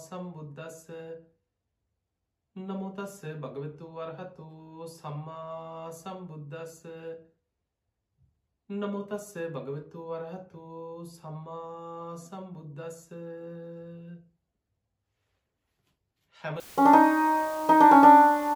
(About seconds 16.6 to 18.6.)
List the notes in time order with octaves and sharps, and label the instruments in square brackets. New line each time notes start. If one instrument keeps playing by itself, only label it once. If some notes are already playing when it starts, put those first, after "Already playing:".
[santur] C#4
D4
D#4
D#4
D4
C#4
D4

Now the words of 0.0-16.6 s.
සම්බුද්ධස්ස නමුතස්ස භගවතු වරහතු සම්මා සම්බුද්ධස්ස නමුතස්ස භගවතු වරහතු සම්මා සම්බුද්ධස්ස හැම